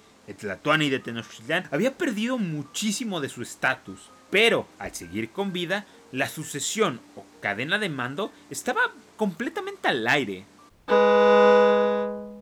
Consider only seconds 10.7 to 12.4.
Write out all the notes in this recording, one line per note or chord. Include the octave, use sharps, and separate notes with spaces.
G#3 B4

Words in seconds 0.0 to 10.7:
El Tlatoani de Tenochtitlán había perdido muchísimo de su estatus, pero al seguir con vida, la sucesión o cadena de mando estaba completamente al aire.